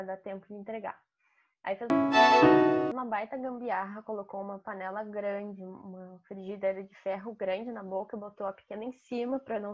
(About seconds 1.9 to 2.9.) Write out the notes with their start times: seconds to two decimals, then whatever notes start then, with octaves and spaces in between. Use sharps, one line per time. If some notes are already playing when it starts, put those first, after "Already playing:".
Already playing: C#4 E4
2.13 B3 F#4 A4 E5 A5
2.42 D#4 F#4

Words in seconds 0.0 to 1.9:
dar tempo de entregar. Aí fez